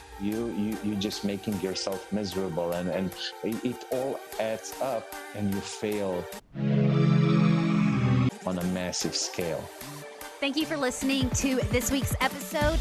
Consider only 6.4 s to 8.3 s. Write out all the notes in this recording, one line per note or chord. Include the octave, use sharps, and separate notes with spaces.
C#3 E3 G#3
D6 E6
C#6 D#6
D6 E6
E2 B2 G3 C4 C#6 D#6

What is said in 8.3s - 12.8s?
on a massive scale Thank you for listening to this week's episode.